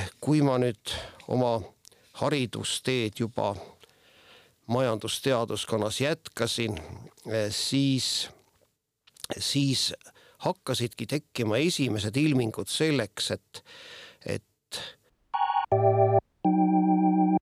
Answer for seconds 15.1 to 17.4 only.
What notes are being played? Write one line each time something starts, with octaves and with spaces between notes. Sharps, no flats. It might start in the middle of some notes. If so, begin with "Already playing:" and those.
G5 G#5 A#5 C#6 F#6
A2 G4 D5 E5 G5
F#3 D#4 G5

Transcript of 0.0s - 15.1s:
kui ma nüüd oma haridusteed juba majandusteaduskonnas jätkasin, eh, siis, siis hakkasidki tekkima esimesed ilmingud selleks, et, et,